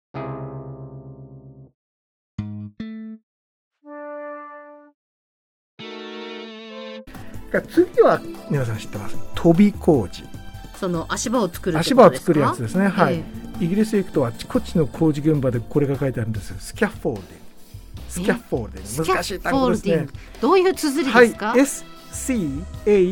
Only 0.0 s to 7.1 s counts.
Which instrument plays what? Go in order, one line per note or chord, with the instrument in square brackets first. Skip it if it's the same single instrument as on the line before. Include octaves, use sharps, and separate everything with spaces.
[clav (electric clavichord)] C#2 C3 E4 G#4
[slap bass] G#2
A3
[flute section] D4
[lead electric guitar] A3 [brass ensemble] D#4 F#4 A#4
[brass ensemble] C5